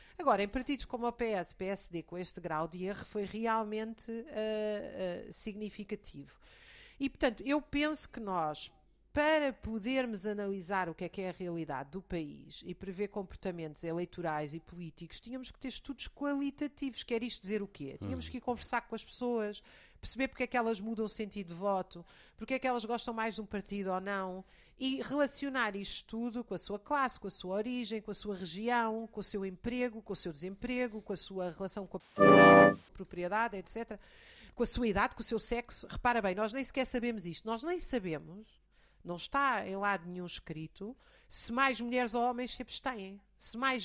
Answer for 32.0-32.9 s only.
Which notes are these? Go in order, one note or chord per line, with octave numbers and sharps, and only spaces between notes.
E2 G2 C#3 D5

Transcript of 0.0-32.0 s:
Agora, em partidos como o PS, PSD, com este grau de erro, foi realmente uh, uh, significativo. E, portanto, eu penso que nós, para podermos analisar o que é que é a realidade do país e prever comportamentos eleitorais e políticos, tínhamos que ter estudos qualitativos. Quer isto dizer o quê? Tínhamos hum. que ir conversar com as pessoas, perceber porque é que elas mudam o sentido de voto, porque é que elas gostam mais de um partido ou não, e relacionar isto tudo com a sua classe, com a sua origem, com a sua região, com o seu emprego, com o seu desemprego, com a sua relação com a